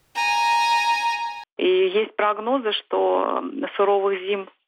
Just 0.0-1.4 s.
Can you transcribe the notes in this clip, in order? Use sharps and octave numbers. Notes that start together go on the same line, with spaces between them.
G#5 A#5